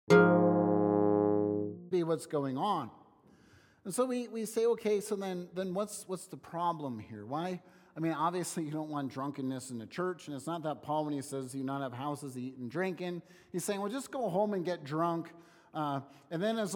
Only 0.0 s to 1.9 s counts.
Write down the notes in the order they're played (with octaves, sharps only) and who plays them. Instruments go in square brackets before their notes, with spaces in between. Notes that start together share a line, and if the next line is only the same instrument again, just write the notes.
[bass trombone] G#2 [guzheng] F3 A#3 [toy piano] G#4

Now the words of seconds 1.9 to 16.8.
be what's going on. And so we, we say, okay, so then, then what's, what's the problem here? Why? I mean, obviously, you don't want drunkenness in the church, and it's not that Paul, when he says you not have houses to eat and drink in, he's saying, well, just go home and get drunk uh, and then as